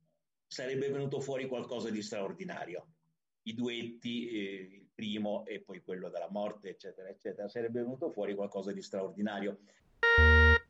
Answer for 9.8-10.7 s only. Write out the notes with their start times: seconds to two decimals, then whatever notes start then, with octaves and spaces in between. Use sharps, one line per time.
10.03 A#4
10.18 D#2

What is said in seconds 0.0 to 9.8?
sarebbe venuto fuori qualcosa di straordinario. I duetti, eh, il primo e poi quello della morte, eccetera, eccetera, sarebbe venuto fuori qualcosa di straordinario.